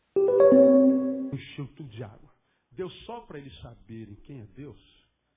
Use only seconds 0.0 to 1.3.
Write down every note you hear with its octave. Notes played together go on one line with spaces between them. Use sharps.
G4
B4
C#5
C4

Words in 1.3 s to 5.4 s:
Encheu tudo de água. Deus só para eles saberem quem é Deus.